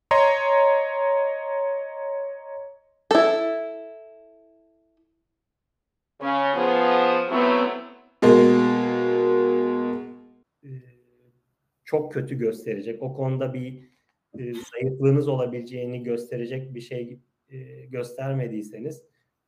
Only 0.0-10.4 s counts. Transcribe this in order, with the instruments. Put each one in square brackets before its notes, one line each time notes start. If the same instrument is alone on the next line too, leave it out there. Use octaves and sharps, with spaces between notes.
[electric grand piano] C#5 D#5 A#5 C6
[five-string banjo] E4 A4
[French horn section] C#3 [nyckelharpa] C#4
[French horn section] F3 B3 [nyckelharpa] G#4
[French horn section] F#3 A3 E4 [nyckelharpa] B3 C4
[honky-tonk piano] B2 G#3 A#3